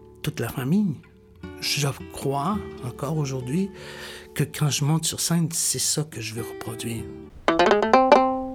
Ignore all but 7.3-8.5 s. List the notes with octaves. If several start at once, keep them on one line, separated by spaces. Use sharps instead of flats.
E3
F3
A3
G#3
A3
C4
D4
C4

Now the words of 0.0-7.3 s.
toute la famille, je crois encore aujourd'hui que quand je monte sur scène, c'est ça que je veux reproduire.